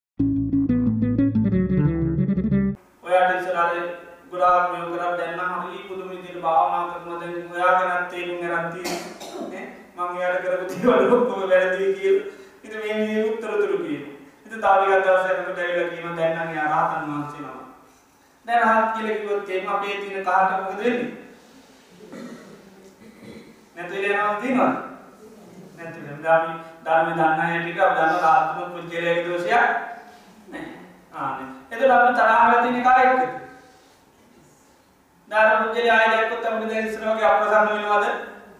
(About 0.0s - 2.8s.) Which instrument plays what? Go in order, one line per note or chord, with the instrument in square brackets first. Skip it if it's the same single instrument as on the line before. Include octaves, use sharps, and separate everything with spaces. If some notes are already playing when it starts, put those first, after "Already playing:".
[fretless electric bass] A1 C#4
A1
A1 C#4
A1 B3
A2 A3
A1 B3
A2 C#4
A1 A3
G3
C#2 F#3
C#3 F#3
D3
C#2 E3
C#3
C#3 F#3
G3
C#2 F#3
A3
C#3 G3